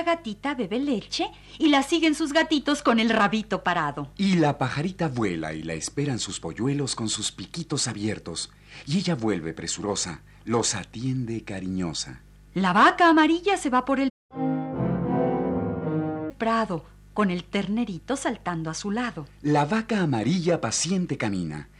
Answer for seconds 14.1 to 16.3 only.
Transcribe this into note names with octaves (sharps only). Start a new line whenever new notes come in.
D#3 C4
C#2 A2 C3 E3 F3 A3
E3 F#3 A3 B3 C4
E2 G#2 A#3
D#3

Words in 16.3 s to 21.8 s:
prado, con el ternerito saltando a su lado. La vaca amarilla paciente camina